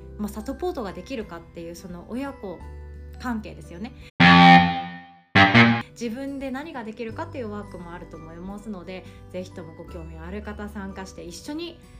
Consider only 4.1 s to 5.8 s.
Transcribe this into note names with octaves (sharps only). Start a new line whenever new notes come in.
F2
G2
A#2